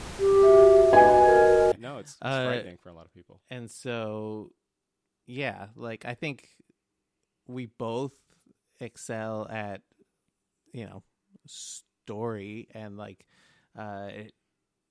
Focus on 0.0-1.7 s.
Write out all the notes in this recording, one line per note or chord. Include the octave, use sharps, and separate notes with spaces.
G4
F#4 E5
F#4 B4 D#5 G#5
A#4